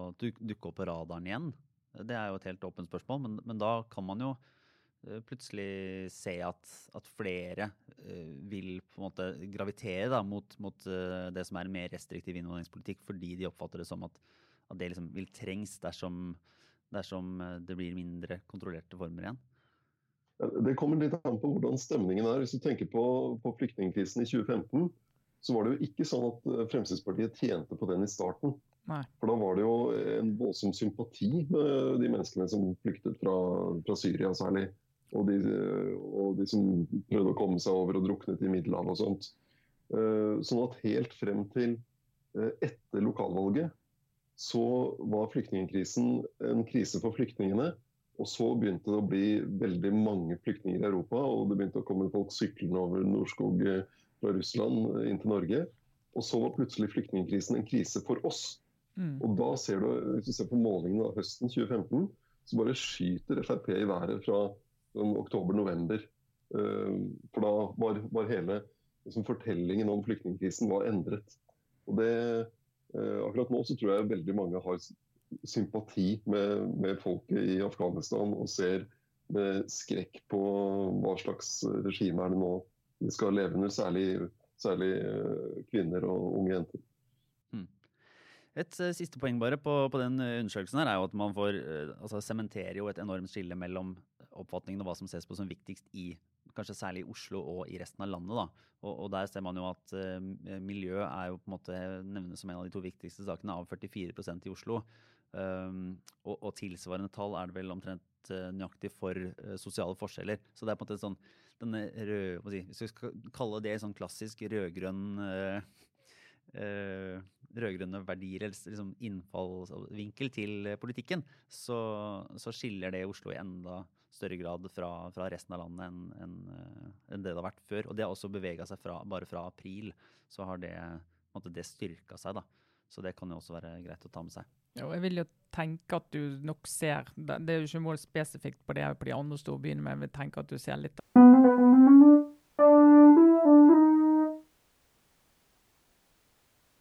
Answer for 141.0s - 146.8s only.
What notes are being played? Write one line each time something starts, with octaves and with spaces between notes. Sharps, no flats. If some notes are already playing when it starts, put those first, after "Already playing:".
B3
C4
B3
B3
C4
C#4
D4
D4
E4
D4
E4
D#4